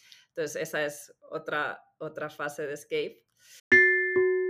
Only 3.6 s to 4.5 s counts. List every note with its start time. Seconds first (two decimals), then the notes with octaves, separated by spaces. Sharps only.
3.72 F#4 A6 C7
4.16 F#4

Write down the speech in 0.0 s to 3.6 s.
Entonces, esa es otra, otra fase de Escape.